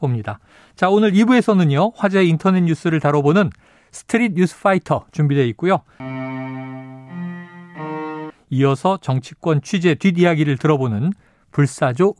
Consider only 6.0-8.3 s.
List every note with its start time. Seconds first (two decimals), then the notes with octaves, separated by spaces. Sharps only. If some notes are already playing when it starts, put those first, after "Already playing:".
Already playing: C3
7.07 F3
7.75 D#3